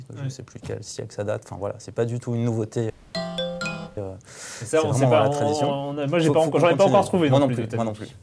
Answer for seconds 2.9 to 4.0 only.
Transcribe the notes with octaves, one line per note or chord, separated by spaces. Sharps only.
F3 F4 G4 E5
C5
G2 E3 G#3 F6 D#7